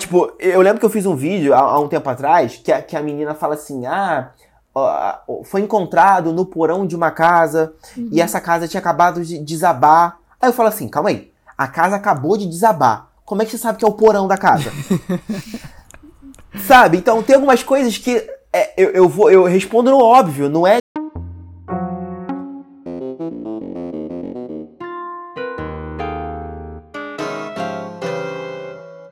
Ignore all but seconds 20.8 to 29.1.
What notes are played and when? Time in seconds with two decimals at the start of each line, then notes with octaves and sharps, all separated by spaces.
20.96 D#4
21.15 F2
21.68 F3 F#3 F#4
22.29 C#4
22.86 F2
23.01 C3
23.19 E3
23.31 A#1
23.45 A2
23.61 F#1
23.75 F2
23.92 D#2
24.09 F2
24.22 F#1
24.35 B2
24.48 D#2
24.80 F4 A6
25.36 C4 A#4 B4
25.58 D#2
25.99 G#4 A4 F5 G5
26.94 G#3 D4
27.19 B2 D#3 G#3 B3 C#4 D#4 E5
27.56 G#2 F3 C#4 G4 F5
28.02 G2 C#3 E3 C#4 G4 B4 C5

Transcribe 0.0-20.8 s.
Tipo, eu lembro que eu fiz um vídeo há, há um tempo atrás que a, que a menina fala assim: ah, foi encontrado no porão de uma casa uhum. e essa casa tinha acabado de desabar. Aí eu falo assim: calma aí, a casa acabou de desabar. Como é que você sabe que é o porão da casa? sabe? Então tem algumas coisas que é, eu, eu, vou, eu respondo no óbvio, não é